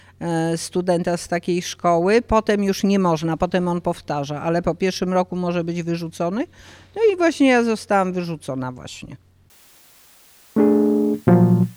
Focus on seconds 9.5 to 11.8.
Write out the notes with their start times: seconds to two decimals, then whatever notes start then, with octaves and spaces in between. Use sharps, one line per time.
10.56 A3 D4 G#4
11.27 A#2 F3 F#3